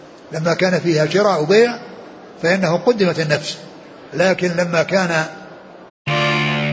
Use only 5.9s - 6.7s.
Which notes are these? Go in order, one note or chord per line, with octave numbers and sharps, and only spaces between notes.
D2 F4 D5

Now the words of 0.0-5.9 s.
لما كان فيها شراء وبيع فإنه قدمت النفس. لكن لما كان